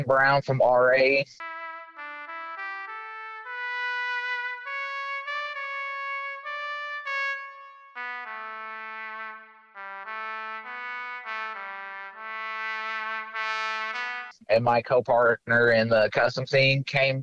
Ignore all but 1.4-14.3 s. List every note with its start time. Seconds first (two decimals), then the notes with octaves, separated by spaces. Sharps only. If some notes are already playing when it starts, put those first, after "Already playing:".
Already playing: E4
1.97 D4
2.28 E4
2.57 G4
2.88 A4
3.47 B4
4.67 C#5
5.27 D5
5.56 C#5
6.46 D5
7.06 C#5
7.96 B3
8.26 A3
9.76 G3
10.06 A3
10.66 B3
11.25 A3
11.55 G3
12.15 A3
13.34 A3
13.94 B3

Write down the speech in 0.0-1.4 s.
Brown from RA